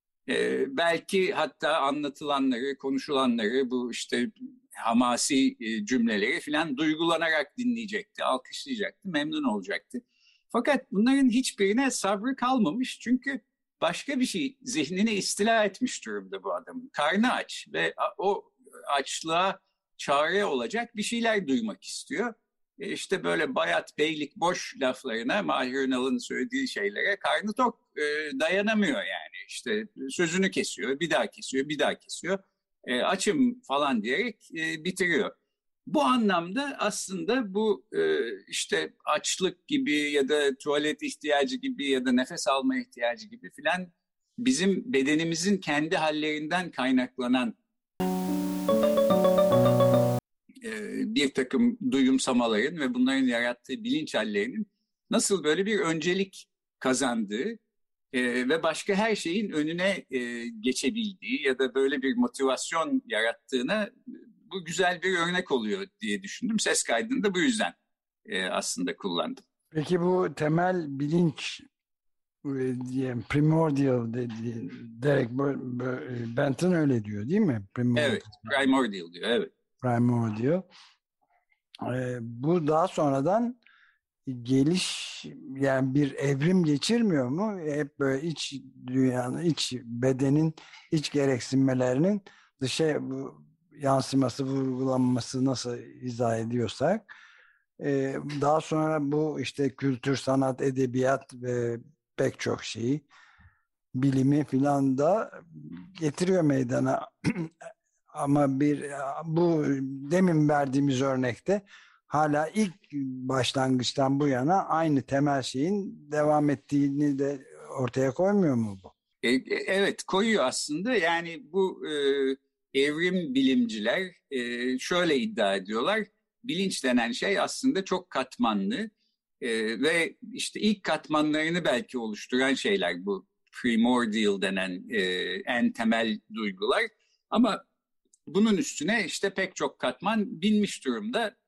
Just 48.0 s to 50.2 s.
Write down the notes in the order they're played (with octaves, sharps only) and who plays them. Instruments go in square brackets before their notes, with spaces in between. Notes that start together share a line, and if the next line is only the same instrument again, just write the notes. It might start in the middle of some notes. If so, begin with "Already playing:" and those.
Already playing: [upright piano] F#3 C#4
D4
[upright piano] A3 [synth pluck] C#5
[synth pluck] D5
C#5
[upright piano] F#3 [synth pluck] D5
[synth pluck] C#5
D5
[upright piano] B2 [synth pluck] C#5
[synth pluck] D5
C#5
[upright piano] B3 [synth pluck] D5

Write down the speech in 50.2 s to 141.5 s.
e, bir takım duyumsamaların ve bunların yarattığı bilinç hallerinin nasıl böyle bir öncelik kazandığı e, ve başka her şeyin önüne e, geçebildiği ya da böyle bir motivasyon yarattığına bu güzel bir örnek oluyor diye düşündüm. Ses kaydını da bu yüzden e, aslında kullandım. Peki bu temel bilinç e, diye primordial dedi Derek Benton öyle diyor değil mi? Primordial. Evet, primordial diyor evet. Primordial. Ee, bu daha sonradan geliş yani bir evrim geçirmiyor mu? Hep böyle iç dünyanın, iç bedenin iç gereksinmelerinin dışa yansıması, vurgulanması nasıl izah ediyorsak ee, daha sonra bu işte kültür, sanat, edebiyat ve pek çok şeyi bilimi filan da getiriyor meydana. Ama bir bu demin verdiğimiz örnekte hala ilk başlangıçtan bu yana aynı temel şeyin devam ettiğini de ortaya koymuyor mu bu? E, e, evet koyuyor aslında yani bu e, evrim bilimciler e, şöyle iddia ediyorlar bilinç denen şey aslında çok katmanlı e, ve işte ilk katmanlarını belki oluşturan şeyler bu primordial denen e, en temel duygular ama bunun üstüne işte pek çok katman binmiş durumda.